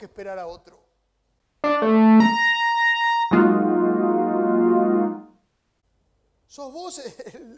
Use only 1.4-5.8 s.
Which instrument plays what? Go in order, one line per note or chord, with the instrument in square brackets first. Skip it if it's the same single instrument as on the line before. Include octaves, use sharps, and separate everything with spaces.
[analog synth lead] D4
A3
A#5
[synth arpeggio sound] F#3 G#3 A#3 D#4 F4 F#4